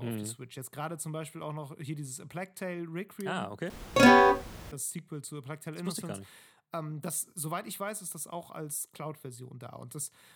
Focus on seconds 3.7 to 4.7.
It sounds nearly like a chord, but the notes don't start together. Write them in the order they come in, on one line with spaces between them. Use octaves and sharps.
C#5 C#4 B3 G4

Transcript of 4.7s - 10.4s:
das Sequel zu A Plague Tale Innocence. Ähm, das, soweit ich weiß, ist das auch als Cloud-Version da. Und das,